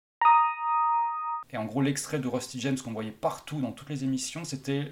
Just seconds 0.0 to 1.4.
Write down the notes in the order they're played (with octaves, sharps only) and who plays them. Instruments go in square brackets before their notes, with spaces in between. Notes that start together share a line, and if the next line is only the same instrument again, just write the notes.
[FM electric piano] A#5 D#6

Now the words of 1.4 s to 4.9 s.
Et en gros, l'extrait de Rusty James qu'on voyait partout dans toutes les émissions, c'était